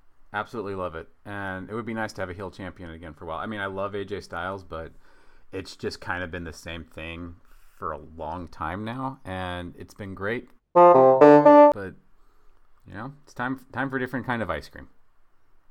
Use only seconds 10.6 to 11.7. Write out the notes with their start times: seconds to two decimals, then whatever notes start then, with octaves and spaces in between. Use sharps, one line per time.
10.76 F3
10.94 C3
11.21 D3
11.45 D4